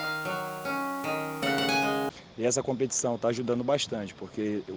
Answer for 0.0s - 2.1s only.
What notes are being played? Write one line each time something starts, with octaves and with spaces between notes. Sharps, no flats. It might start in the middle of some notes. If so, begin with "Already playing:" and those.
Already playing: D#3 F5
F#3
C#4
D#3
C#3 F#5
F#5
G#5
G#3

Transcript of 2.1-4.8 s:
E essa competição está ajudando bastante, porque